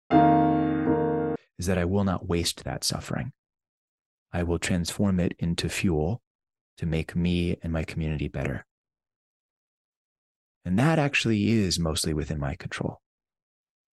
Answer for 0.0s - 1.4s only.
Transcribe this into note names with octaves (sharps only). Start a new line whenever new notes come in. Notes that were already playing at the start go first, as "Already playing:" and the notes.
F2 D#3 A#3 F5
F2 D#3 A#3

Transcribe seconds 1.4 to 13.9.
is that I will not waste that suffering. I will transform it into fuel to make me and my community better. And that actually is mostly within my control.